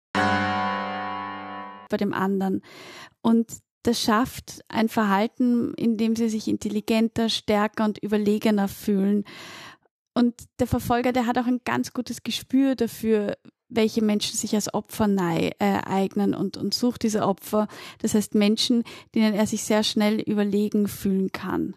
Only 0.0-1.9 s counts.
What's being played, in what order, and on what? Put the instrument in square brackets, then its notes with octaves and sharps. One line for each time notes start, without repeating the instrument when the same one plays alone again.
[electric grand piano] G2 G#3 C5 F#5 F#6 G#6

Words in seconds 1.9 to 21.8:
bei dem anderen. Und das schafft ein Verhalten, in dem sie sich intelligenter, stärker und überlegener fühlen. Und der Verfolger, der hat auch ein ganz gutes Gespür dafür, welche Menschen sich als Opfer äh, eignen und, und sucht diese Opfer. Das heißt Menschen, denen er sich sehr schnell überlegen fühlen kann.